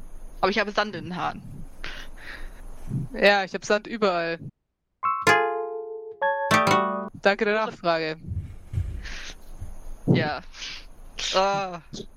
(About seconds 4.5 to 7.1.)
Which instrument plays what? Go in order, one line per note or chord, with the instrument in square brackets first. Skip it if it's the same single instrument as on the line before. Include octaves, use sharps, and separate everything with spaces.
[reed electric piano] C6 C#6 E6
[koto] F4 G#4 [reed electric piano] A4
[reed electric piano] C#5 A5 G#6
[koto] A3 G4 [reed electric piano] D5 D#6
[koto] G3 F#4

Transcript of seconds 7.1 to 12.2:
Danke der Nachfrage. Ja. Ah.